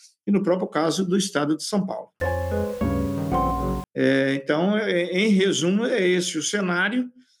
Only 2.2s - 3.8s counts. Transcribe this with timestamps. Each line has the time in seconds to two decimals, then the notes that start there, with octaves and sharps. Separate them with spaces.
2.21 F2 C5 C#5 G#5 A6
2.51 G#3 B4
2.81 D2 G2 C#3 C#5
3.18 D#3
3.32 A#1 D3 F3 C4 F#5 C6
3.60 C#3 F#3